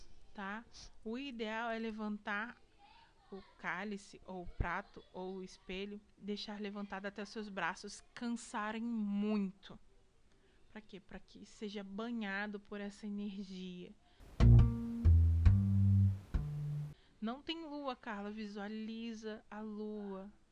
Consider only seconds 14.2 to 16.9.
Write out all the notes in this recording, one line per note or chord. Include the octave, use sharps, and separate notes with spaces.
A#1
A#3
E2
G2
D3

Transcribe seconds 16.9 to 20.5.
Não tem lua, Carla, visualiza a lua.